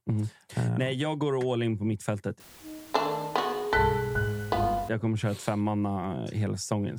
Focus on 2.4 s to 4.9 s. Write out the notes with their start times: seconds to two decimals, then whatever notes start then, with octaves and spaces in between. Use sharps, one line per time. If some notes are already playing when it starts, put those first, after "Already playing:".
2.63 D#4
2.94 D#3 A3 D4
3.36 B3 F#4 G#4
3.73 B1 G2 A4 F#6 B6
4.15 G#2 F#6
4.52 F#1 G2 B3 F4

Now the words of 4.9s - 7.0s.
Jag kommer köra ett femmanna hela säsongen.